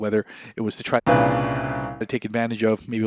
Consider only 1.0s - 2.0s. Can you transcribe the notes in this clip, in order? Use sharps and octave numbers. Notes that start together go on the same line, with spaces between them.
C2 A#2 C#3 D4 B4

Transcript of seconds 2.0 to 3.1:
to take advantage of maybe a